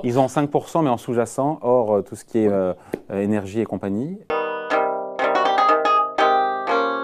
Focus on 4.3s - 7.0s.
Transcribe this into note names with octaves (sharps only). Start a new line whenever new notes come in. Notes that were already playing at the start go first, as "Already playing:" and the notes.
Already playing: D#3 G3 B3
C3 D#3 G3
C3 D#3 G3
F#4
G4
G#4
C3 D#3
G#4
C3 D#3 G#3 G4
F3 A#3 C#4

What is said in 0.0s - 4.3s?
Ils ont 5%, mais en sous-jacent, hors euh, tout ce qui est euh, énergie et compagnie.